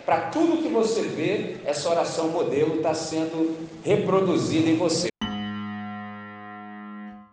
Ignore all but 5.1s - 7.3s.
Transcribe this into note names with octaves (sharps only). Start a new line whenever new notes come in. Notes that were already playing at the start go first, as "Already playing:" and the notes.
G#2 F#7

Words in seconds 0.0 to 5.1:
Para tudo que você vê, essa oração modelo está sendo reproduzida em você.